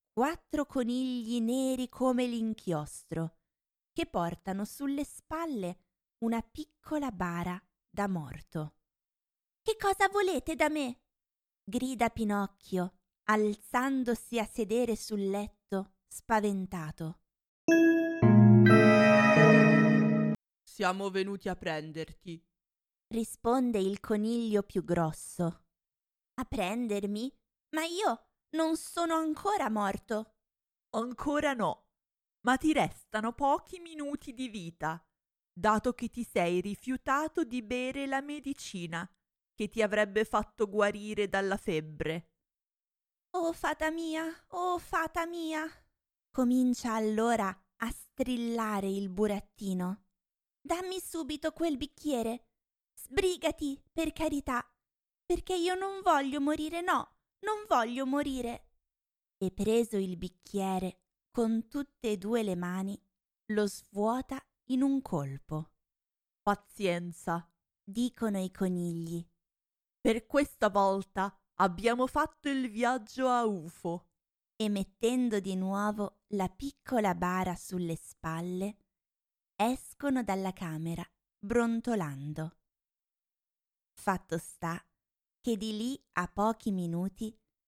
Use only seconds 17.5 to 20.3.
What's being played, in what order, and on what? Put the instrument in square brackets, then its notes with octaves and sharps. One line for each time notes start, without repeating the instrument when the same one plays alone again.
[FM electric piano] E4 G#6
[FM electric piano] A#2 [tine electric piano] G#3 F4
[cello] C#3 D#5 [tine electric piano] A3 G6 [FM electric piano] E6 B6
[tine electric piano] D#3 A3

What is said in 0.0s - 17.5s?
quattro conigli neri come l'inchiostro, che portano sulle spalle una piccola bara da morto. Che cosa volete da me? grida Pinocchio, alzandosi a sedere sul letto, spaventato.